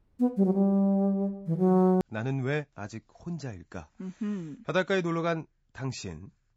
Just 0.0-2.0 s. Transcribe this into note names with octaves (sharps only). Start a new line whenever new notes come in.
B3
G3
F#3
G3
E3
F#3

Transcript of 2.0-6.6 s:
나는 왜 아직 혼자일까? 음흠. 바닷가에 놀러 간 당신.